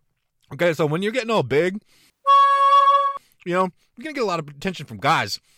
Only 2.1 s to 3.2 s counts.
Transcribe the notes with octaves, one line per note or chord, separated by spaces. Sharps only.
C#5 C#6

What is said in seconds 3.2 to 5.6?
you know, you're gonna get a lot of attention from guys.